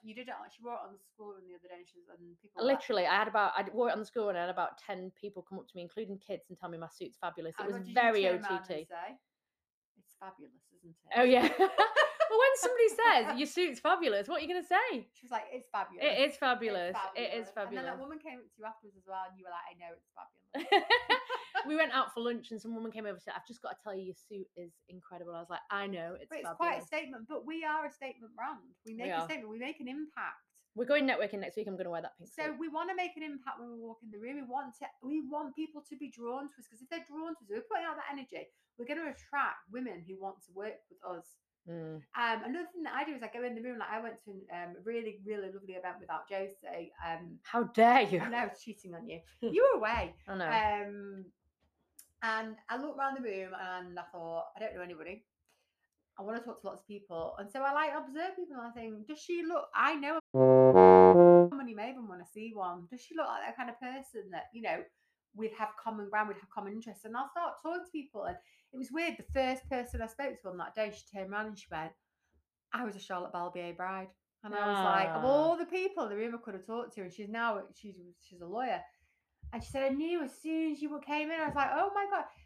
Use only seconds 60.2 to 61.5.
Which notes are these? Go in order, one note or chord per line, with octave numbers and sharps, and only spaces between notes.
C3
F#2
F3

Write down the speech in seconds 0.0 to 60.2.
You did it. on- She wore it on the school run the other day, and, she was, and people. literally, I had about I wore it on the school and I had about ten people come up to me, including kids, and tell me my suit's fabulous. It was what did you very OTT. It's fabulous, isn't it? Oh yeah. well, when somebody says your suit's fabulous, what are you going to say? She was like, "It's fabulous." It is fabulous. It's fabulous. It is fabulous. And then that woman came up to you afterwards as well, and you were like, "I know it's fabulous." we went out for lunch and some woman came over and said, I've just got to tell you, your suit is incredible. I was like, I know, it's, But it's fabulous. quite a statement. But we are a statement brand. We make a statement. We make an impact. We're going networking next week. I'm going to wear that pink So suit. we want to make an impact when we walk in the room. We want to. We want people to be drawn to us because if they're drawn to us, we're putting out that energy. We're going to attract women who want to work with us. Mm. Um, another thing that I do is I go in the room. Like I went to um, a really, really lovely event without Josie. Um, How dare you? I know was cheating on you. You were away. I know. Um, and I looked around the room and I thought, I don't know anybody. I want to talk to lots of people. And so I like observe people and I think, does she look, I know a